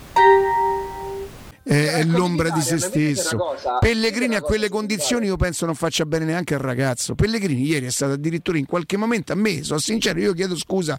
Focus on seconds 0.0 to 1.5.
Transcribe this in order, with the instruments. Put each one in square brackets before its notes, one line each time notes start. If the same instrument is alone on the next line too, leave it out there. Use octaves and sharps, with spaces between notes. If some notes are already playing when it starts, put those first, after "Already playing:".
[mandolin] G4 A#5